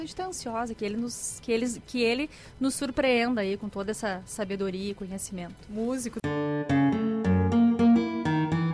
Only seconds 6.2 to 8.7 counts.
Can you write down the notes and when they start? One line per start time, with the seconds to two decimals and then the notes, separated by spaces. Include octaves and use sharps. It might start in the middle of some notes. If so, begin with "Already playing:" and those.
6.24 D3
6.69 C#3
6.92 A3
7.24 F#2
7.52 A#3
7.79 A#3
7.96 E4
8.25 D#3
8.52 E3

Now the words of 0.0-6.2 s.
a gente está ansiosa que ele, nos, que, eles, que ele nos surpreenda aí com toda essa sabedoria e conhecimento. Músico